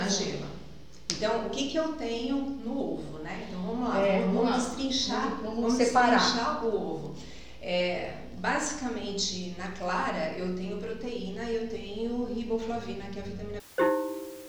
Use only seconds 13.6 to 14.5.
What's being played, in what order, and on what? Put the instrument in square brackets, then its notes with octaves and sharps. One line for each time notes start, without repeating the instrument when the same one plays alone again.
[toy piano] D#4 E4 G4 C5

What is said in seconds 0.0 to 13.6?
É na gema. Então, o que, que eu tenho no ovo, né? Então, vamos lá, é, vamos, vamos destrinchar, vamos, vamos separar. destrinchar o ovo. É, Basicamente, na clara, eu tenho proteína e eu tenho riboflavina, que é a vitamina